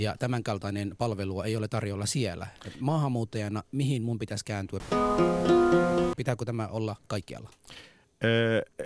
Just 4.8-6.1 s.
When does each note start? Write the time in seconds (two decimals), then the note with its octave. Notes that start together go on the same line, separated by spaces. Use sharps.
4.92 G#3 B3
5.18 F3
5.45 B3 F4
5.72 F3
5.98 B3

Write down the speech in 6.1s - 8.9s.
Pitääkö tämä olla kaikkialla? Öö,